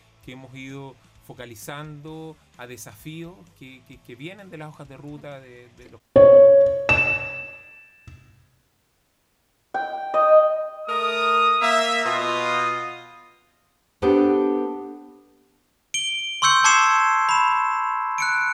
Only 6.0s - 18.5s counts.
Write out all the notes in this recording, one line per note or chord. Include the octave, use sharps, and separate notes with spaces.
C#5
E7
G5
D#5
A3 A#4 D#6
A#3 E5
B2 F4 D#6
B3 D4 G4 A4 B4 C5
D7 G7
C6 C#6 E6 G6 C#7
A5 D6 G#6 C7 C#7 E7
B5 E7
F#6 C#7 D7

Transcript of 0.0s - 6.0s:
que hemos ido focalizando a desafíos que, que- que vienen de las hojas de ruta de, de los